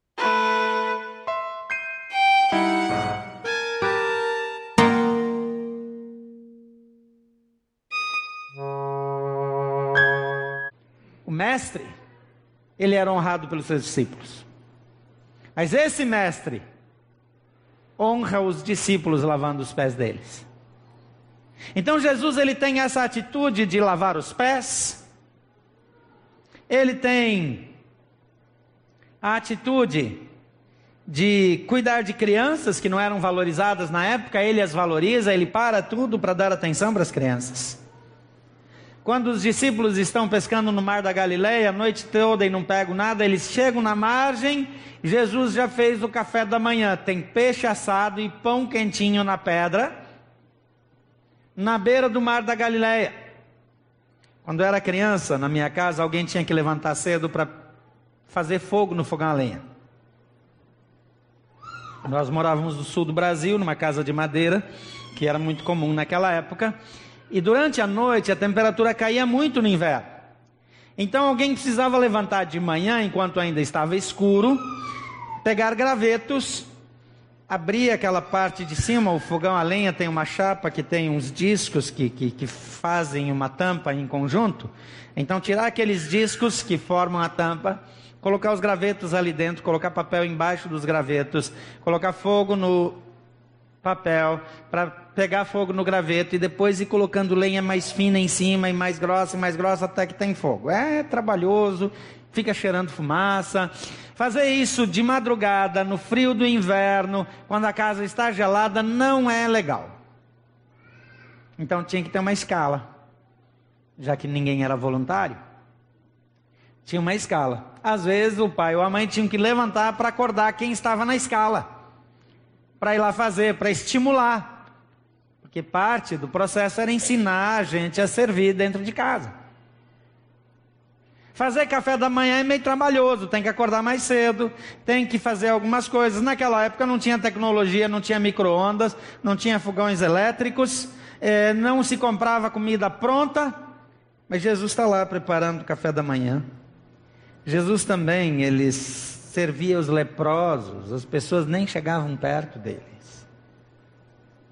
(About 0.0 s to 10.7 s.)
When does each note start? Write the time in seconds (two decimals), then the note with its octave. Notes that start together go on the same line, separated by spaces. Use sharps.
0.18 A3 B4
1.27 E5 C6
1.70 G6 C7 D#7
2.13 G5
2.52 G3 D#4 E4 F#5
2.89 B1 G#2 D#5
3.45 A#4 G#5 A5
3.82 G4 B4 A5 A#5
4.78 A#3 F4 D#5 F#5 G5 A#5
7.92 D#6
8.51 C#3
9.95 G6 G#6